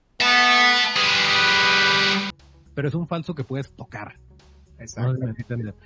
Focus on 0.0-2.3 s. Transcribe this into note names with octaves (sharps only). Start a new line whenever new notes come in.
B3 E5 A5
G3 G#4 B4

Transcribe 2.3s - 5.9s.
pero es un falso que puedes tocar. No Exacto. entienden.